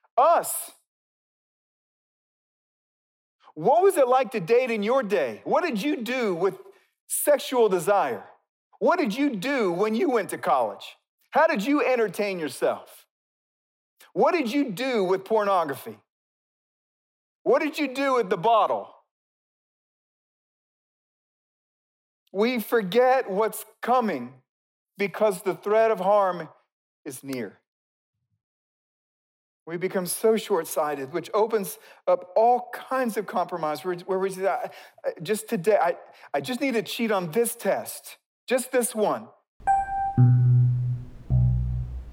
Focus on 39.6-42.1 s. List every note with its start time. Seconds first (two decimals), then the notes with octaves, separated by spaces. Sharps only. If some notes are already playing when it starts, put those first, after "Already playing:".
39.67 G5
40.18 B2
41.30 B1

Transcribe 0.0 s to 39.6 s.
us, what was it like to date in your day? What did you do with sexual desire? What did you do when you went to college? How did you entertain yourself? What did you do with pornography? What did you do with the bottle? We forget what's coming because the threat of harm is near. We become so short sighted, which opens up all kinds of compromise where, where we say, just today, I, I just need to cheat on this test, just this one.